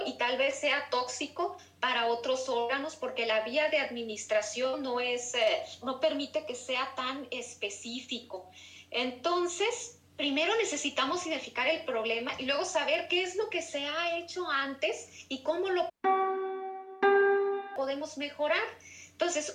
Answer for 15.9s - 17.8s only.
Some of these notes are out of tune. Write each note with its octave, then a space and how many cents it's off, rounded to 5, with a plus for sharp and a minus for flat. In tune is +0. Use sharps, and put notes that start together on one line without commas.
G4 -45
G4 +25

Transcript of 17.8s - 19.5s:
podemos mejorar. Entonces,